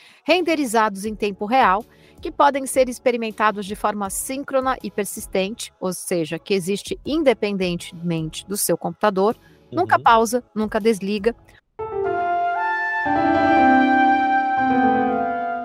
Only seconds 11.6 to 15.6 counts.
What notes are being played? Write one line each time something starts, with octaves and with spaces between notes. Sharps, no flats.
A4
G4
F4 F5
A5
D4 G5
E4
D4
E4
D4
C4
C4 G5
B3
A3
B3
F5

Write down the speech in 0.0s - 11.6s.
renderizados em tempo real que podem ser experimentados de forma síncrona e persistente, ou seja, que existe independentemente do seu computador, uhum. nunca pausa, nunca desliga,